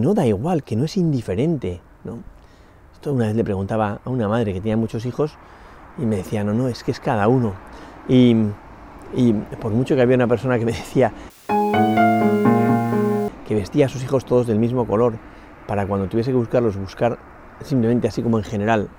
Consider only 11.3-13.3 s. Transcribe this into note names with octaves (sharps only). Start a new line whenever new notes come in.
G#3 G#5
A2 F#5
A2 F5
G#3
A#2
A#2
G#3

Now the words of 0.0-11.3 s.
no da igual, que no es indiferente. ¿no? Esto una vez le preguntaba a una madre que tenía muchos hijos y me decía, no, no, es que es cada uno. Y, y por mucho que había una persona que me decía